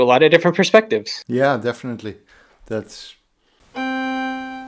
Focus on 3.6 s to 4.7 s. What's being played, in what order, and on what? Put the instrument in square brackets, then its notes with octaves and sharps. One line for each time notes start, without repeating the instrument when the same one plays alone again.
[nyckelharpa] C4 G5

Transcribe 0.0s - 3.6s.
a lot of different perspectives. Yeah, definitely. That's